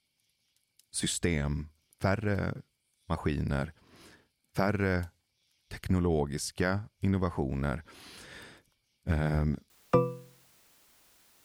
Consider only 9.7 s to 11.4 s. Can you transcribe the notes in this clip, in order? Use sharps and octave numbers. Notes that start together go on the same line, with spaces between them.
C3 F3 B4 D6 E7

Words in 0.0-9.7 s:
system, färre maskiner, färre teknologiska innovationer, eh,